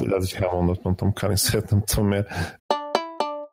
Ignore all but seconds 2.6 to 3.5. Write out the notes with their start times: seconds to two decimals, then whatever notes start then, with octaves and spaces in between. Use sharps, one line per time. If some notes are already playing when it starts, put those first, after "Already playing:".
2.70 D4
2.95 E4
3.20 D4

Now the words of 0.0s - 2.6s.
Igen, lehet, hogy Hammondot mondtam, Collins nem tudom miért.